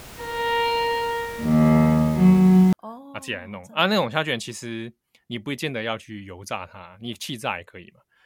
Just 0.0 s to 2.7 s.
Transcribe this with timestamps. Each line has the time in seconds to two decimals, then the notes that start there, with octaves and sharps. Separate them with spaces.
0.22 A#4
1.41 D#2
2.14 F#3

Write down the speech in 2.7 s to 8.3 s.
哦，啊，自己来弄啊，那种虾卷其实你不见得要去油炸它，你气炸也可以嘛，